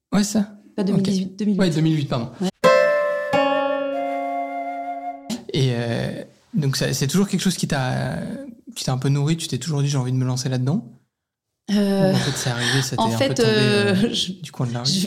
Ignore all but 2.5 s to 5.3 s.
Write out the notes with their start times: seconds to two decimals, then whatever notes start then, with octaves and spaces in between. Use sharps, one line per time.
2.64 C5 D5 E5
3.33 C#4
3.94 F5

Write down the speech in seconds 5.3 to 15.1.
Et euh, donc, c'est toujours quelque chose qui t'a qui t'a un peu nourri. Tu t'es toujours dit, j'ai envie de me lancer là-dedans. Euh, en fait, c'est arrivé, ça en fait, euh, euh du coin de la rue.